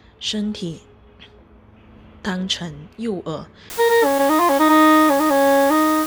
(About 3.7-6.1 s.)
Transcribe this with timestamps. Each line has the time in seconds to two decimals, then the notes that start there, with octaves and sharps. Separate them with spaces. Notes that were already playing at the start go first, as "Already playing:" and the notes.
3.79 A#4
3.90 A#4
4.05 C#4
4.19 C#4
4.29 D#4
4.39 F4
4.49 C#4
4.59 D#4
4.69 D#4
5.10 C#4
5.20 D#4
5.30 C#4
5.71 D#4